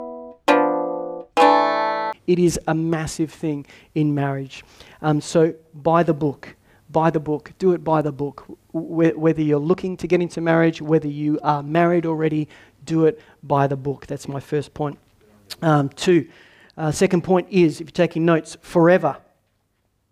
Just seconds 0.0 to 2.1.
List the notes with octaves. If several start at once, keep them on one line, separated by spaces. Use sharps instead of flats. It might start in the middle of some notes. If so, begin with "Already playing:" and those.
Already playing: B3 E4
F3 B3 D4
E3 A3 D4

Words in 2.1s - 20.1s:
It is a massive thing in marriage. Um, so, by the book, by the book, do it by the book. Whether you're looking to get into marriage, whether you are married already, do it by the book. That's my first point. Um, two, uh, second point is if you're taking notes, forever